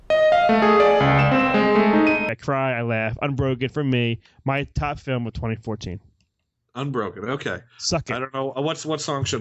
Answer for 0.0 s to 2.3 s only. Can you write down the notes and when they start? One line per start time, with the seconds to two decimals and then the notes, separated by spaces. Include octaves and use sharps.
0.10 D#5
0.32 F5
0.49 A3
0.62 G#4
0.80 D5
1.00 C#2
1.19 E7
1.31 C4
1.54 G#3
1.75 A3
1.93 D#4
2.07 D#7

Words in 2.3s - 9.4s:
I cry, I laugh. Unbroken for me, my top film of 2014. Unbroken. Okay. Suck it. I don't know what's what song should